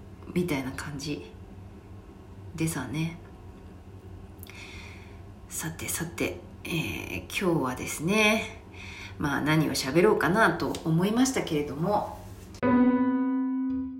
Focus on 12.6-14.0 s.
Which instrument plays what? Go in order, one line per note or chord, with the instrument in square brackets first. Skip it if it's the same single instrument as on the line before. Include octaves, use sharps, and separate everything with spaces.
[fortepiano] B3 [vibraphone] C4